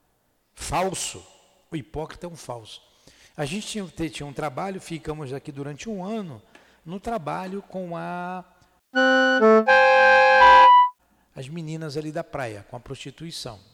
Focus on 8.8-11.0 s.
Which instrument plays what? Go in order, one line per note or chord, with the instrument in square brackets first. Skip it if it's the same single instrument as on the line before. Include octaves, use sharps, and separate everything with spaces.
[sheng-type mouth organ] C4 F#6
A3 A4
C5 G5 G#5
[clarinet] B5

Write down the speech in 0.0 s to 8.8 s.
Falso. O hipócrita é um falso. A gente tinha, tinha um trabalho, ficamos aqui durante um ano no trabalho com a,